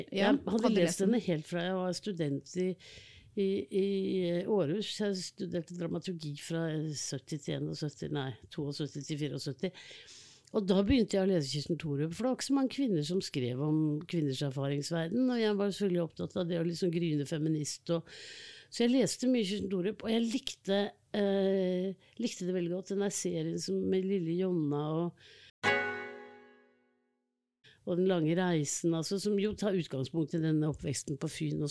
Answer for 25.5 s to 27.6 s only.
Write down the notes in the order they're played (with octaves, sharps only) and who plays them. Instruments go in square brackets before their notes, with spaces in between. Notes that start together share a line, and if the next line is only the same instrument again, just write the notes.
[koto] B3 F#4 G#4 B4 C#5